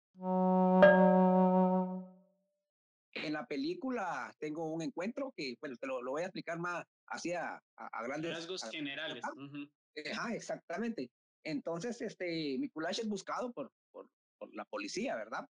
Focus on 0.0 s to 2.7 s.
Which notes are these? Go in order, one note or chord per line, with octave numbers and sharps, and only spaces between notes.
F#3
D5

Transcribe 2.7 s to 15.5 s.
en la película tengo un encuentro que, bueno, te lo, lo voy a explicar más hacia a, grandes rasgos generales. Ajá, exactamente. Entonces, este, Mikulash es buscado por, por, por, la policía, ¿verdad?